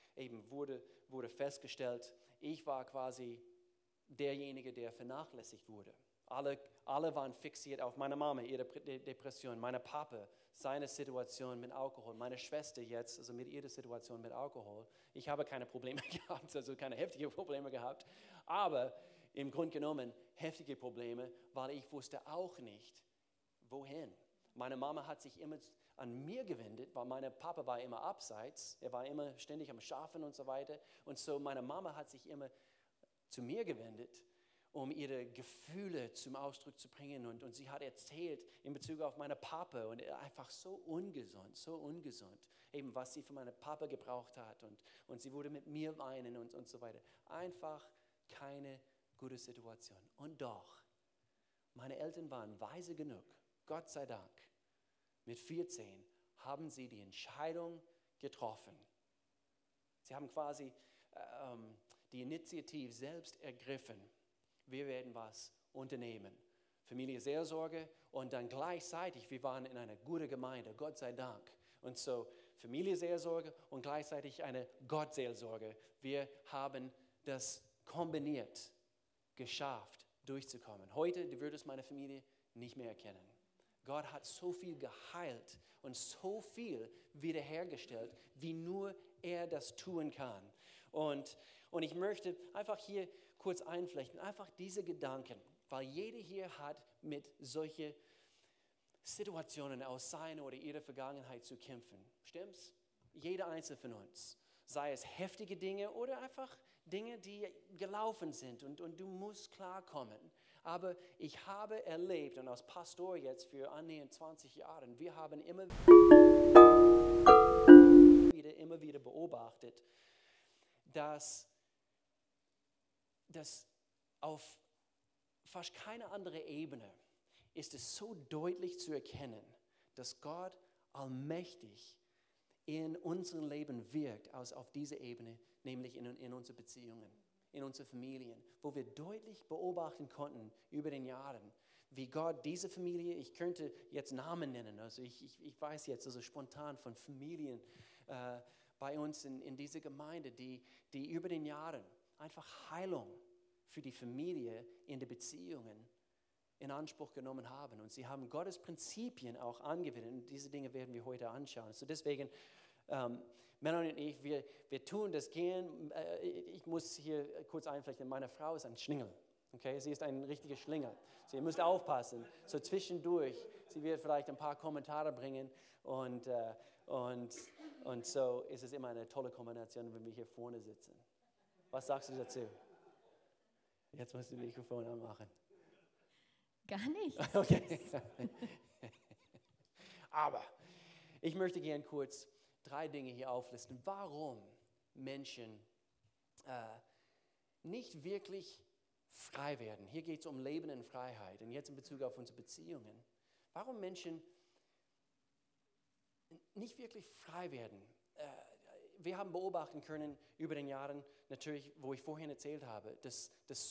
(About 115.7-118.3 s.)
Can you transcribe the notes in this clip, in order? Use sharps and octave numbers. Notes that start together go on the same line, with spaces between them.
F4 G#4
D#4 D5
F4 A#4 D#5 F#5 G#5 D#6
A4 B4 F#5 D6
D4 F4 C5